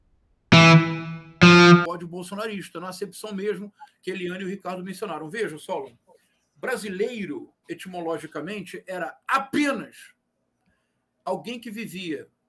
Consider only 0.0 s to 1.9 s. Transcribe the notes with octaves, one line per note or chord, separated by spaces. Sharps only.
E3
F3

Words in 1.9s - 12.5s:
ódio bolsonarista, na acepção mesmo que Eliane e o Ricardo mencionaram. Veja, Solon, brasileiro, etimologicamente, era apenas alguém que vivia